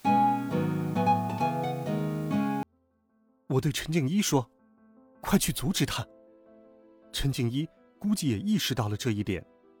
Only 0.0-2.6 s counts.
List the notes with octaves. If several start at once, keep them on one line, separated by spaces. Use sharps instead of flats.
B2 G#3 C#4 G#5
G#2 D#3 F#3 B3
A2 F#3 B3 G#5
G#5
A5
C#3 E3 B3 G#5
F#5
D#2 D#3 G#3 D#5
C#3 E3 G#3 C#4